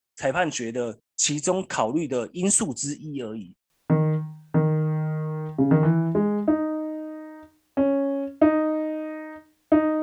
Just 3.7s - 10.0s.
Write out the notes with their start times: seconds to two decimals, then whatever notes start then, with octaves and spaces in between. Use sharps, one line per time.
3.90 D#3
4.54 D#3
5.58 C#3
5.71 D#3
5.83 E3
6.15 G#3
6.48 D#4
7.77 C#4
8.41 D#4
9.72 D#4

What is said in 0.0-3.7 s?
裁判决的其中考虑的因素之一而已。